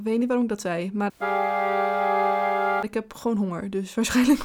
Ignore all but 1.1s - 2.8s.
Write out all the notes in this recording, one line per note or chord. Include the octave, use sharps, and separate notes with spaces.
G3 G4 G#4 F5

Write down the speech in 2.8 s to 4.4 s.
ik heb gewoon honger. Dus waarschijnlijk